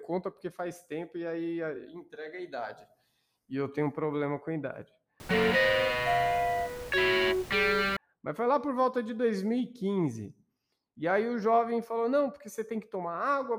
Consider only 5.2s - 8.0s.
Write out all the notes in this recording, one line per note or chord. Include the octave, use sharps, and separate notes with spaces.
F#3 A#3 A4
B4 C5 D#5
F5
E4 F#4 C#5
G3 G#4